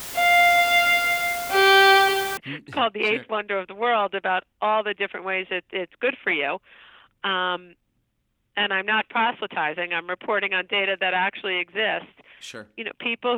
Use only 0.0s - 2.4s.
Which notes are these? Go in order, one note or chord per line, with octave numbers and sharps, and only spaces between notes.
F5
G4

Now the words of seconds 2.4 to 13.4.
called The Sure. Eighth Wonder of the World about all the different ways it, it's good for you. Um, and I'm not proselytizing, I'm reporting on data that actually exists sure you know, people